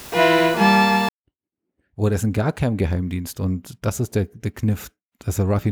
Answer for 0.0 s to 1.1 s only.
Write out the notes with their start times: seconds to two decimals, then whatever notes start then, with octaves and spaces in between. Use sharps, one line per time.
0.13 E3 E4 F4 B4
0.56 G3 A#3 A5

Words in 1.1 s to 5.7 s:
Oder ist in gar keinem Geheimdienst und das ist der, der Kniff, dass er Ruffy